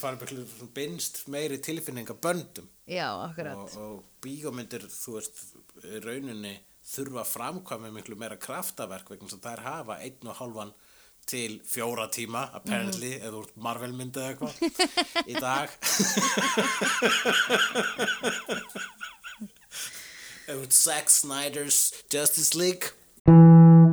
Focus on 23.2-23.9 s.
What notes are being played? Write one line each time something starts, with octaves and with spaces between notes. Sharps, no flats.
E3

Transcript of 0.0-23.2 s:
farið byrkli binst meiri tilfinninga böndum. Já, akkurat. og, og bíómyndir þú veist rauninni þurfa að framkvæma miklu meira kraftaverk vegna sem þær hafa einn og hálfan til fjóra tíma apparently, eða úr Marvel myndi eða eitthvað í dag eða úr Zack Snyder's Justice League